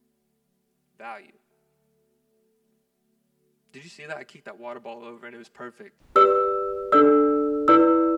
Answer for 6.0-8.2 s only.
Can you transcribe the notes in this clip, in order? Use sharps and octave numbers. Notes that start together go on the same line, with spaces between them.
G4 B4 D5 E6
D4 A4 D5 E6
E4 B4 D5 E6